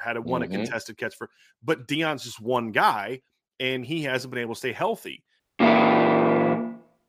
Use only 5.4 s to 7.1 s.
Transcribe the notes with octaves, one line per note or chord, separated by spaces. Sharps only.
A#2 E3 A#3 E4